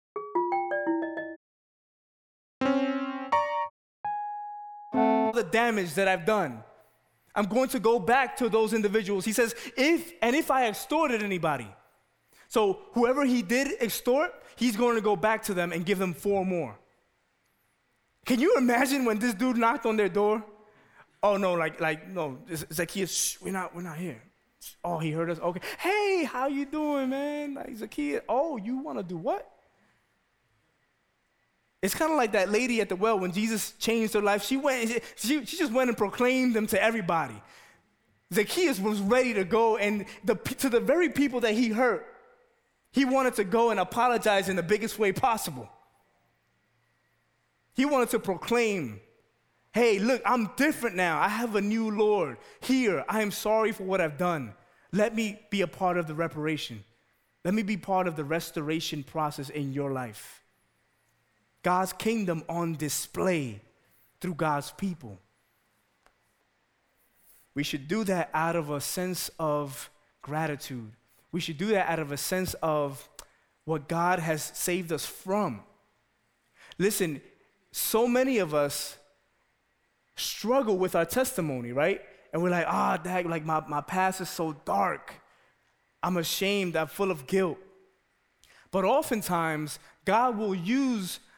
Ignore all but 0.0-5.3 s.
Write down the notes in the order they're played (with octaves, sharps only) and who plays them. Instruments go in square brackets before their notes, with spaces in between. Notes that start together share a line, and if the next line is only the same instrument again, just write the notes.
[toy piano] G#4
F4
G5
D5
E4
D#5
D#5
[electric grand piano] C4 C#4
D5 A#5 C#6
[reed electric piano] G#5
[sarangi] A3 [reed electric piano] C4 F#5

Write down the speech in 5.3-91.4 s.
the damage that I've done. I'm going to go back to those individuals. He says, if and if I extorted anybody, so whoever he did extort, he's going to go back to them and give them four more. Can you imagine when this dude knocked on their door? Oh no, like like no, Zacchaeus, shh, we're not we're not here. Oh, he heard us. Okay. Hey, how you doing, man? Like Zacchaeus. Oh, you want to do what? It's kind of like that lady at the well when Jesus changed her life. She went, she, she just went and proclaimed them to everybody. Zacchaeus was ready to go, and the, to the very people that he hurt, he wanted to go and apologize in the biggest way possible. He wanted to proclaim Hey, look, I'm different now. I have a new Lord. Here, I am sorry for what I've done. Let me be a part of the reparation. Let me be part of the restoration process in your life. God's kingdom on display through God's people. We should do that out of a sense of gratitude. We should do that out of a sense of what God has saved us from. Listen, so many of us struggle with our testimony, right? And we're like, ah, oh, dad, like my, my past is so dark. I'm ashamed, I'm full of guilt. But oftentimes, God will use